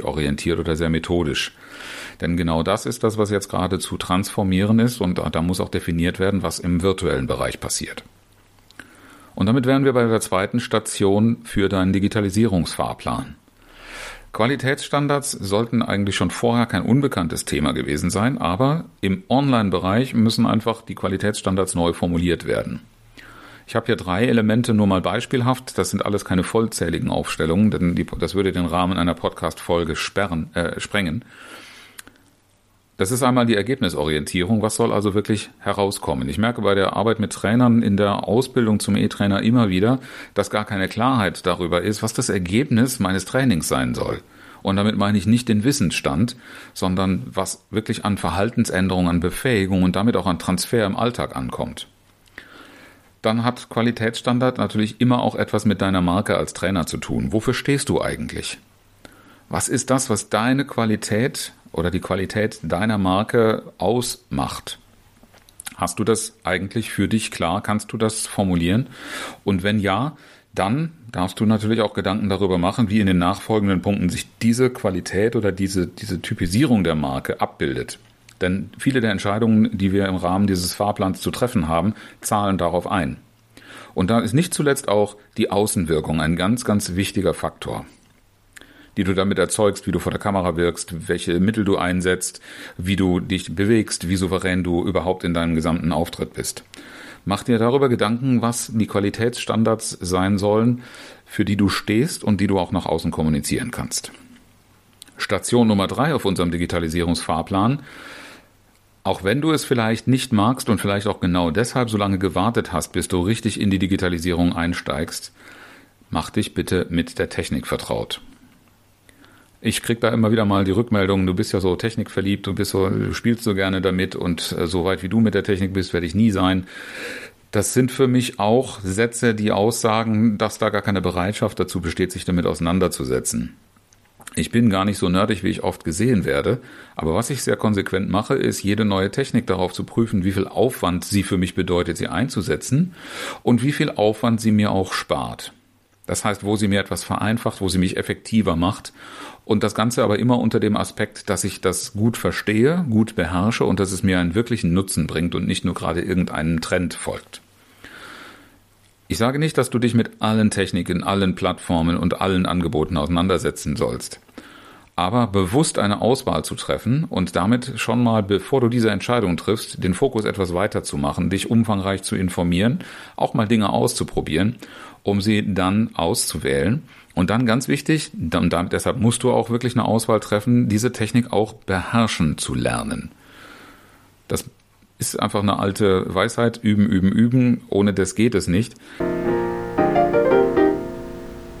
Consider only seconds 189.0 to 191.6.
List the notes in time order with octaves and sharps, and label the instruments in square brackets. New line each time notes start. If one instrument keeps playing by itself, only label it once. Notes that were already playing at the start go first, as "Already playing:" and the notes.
Already playing: [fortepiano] C3 F3 A#3 D#4
A#2 F3 A#3
[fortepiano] D3 F3 G#3 [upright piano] D#5 G5
[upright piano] D5 F5
A#4 D5
C5
[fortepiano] C3 F3 A#3 [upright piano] G4 A#4
[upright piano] D#4 G4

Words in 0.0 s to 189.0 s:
orientiert oder sehr methodisch. Denn genau das ist das, was jetzt gerade zu transformieren ist und da muss auch definiert werden, was im virtuellen Bereich passiert. Und damit wären wir bei der zweiten Station für deinen Digitalisierungsfahrplan. Qualitätsstandards sollten eigentlich schon vorher kein unbekanntes Thema gewesen sein, aber im Online-Bereich müssen einfach die Qualitätsstandards neu formuliert werden. Ich habe hier drei Elemente nur mal beispielhaft. Das sind alles keine vollzähligen Aufstellungen, denn die, das würde den Rahmen einer Podcast-Folge äh, sprengen. Das ist einmal die Ergebnisorientierung. Was soll also wirklich herauskommen? Ich merke bei der Arbeit mit Trainern in der Ausbildung zum E-Trainer immer wieder, dass gar keine Klarheit darüber ist, was das Ergebnis meines Trainings sein soll. Und damit meine ich nicht den Wissensstand, sondern was wirklich an Verhaltensänderungen, an Befähigung und damit auch an Transfer im Alltag ankommt. Dann hat Qualitätsstandard natürlich immer auch etwas mit deiner Marke als Trainer zu tun. Wofür stehst du eigentlich? Was ist das, was deine Qualität oder die Qualität deiner Marke ausmacht. Hast du das eigentlich für dich klar? Kannst du das formulieren? Und wenn ja, dann darfst du natürlich auch Gedanken darüber machen, wie in den nachfolgenden Punkten sich diese Qualität oder diese, diese Typisierung der Marke abbildet. Denn viele der Entscheidungen, die wir im Rahmen dieses Fahrplans zu treffen haben, zahlen darauf ein. Und da ist nicht zuletzt auch die Außenwirkung ein ganz, ganz wichtiger Faktor die du damit erzeugst, wie du vor der Kamera wirkst, welche Mittel du einsetzt, wie du dich bewegst, wie souverän du überhaupt in deinem gesamten Auftritt bist. Mach dir darüber Gedanken, was die Qualitätsstandards sein sollen, für die du stehst und die du auch nach außen kommunizieren kannst. Station Nummer drei auf unserem Digitalisierungsfahrplan. Auch wenn du es vielleicht nicht magst und vielleicht auch genau deshalb so lange gewartet hast, bis du richtig in die Digitalisierung einsteigst, mach dich bitte mit der Technik vertraut. Ich krieg da immer wieder mal die Rückmeldung, du bist ja so technikverliebt, du bist so, spielst so gerne damit und äh, so weit wie du mit der Technik bist, werde ich nie sein. Das sind für mich auch Sätze, die aussagen, dass da gar keine Bereitschaft dazu besteht, sich damit auseinanderzusetzen. Ich bin gar nicht so nerdig, wie ich oft gesehen werde, aber was ich sehr konsequent mache, ist, jede neue Technik darauf zu prüfen, wie viel Aufwand sie für mich bedeutet, sie einzusetzen und wie viel Aufwand sie mir auch spart. Das heißt, wo sie mir etwas vereinfacht, wo sie mich effektiver macht und das Ganze aber immer unter dem Aspekt, dass ich das gut verstehe, gut beherrsche und dass es mir einen wirklichen Nutzen bringt und nicht nur gerade irgendeinen Trend folgt. Ich sage nicht, dass du dich mit allen Techniken, allen Plattformen und allen Angeboten auseinandersetzen sollst. Aber bewusst eine Auswahl zu treffen und damit schon mal, bevor du diese Entscheidung triffst, den Fokus etwas weiter zu machen, dich umfangreich zu informieren, auch mal Dinge auszuprobieren, um sie dann auszuwählen und dann ganz wichtig, und damit, deshalb musst du auch wirklich eine Auswahl treffen, diese Technik auch beherrschen zu lernen. Das ist einfach eine alte Weisheit, üben, üben, üben, ohne das geht es nicht.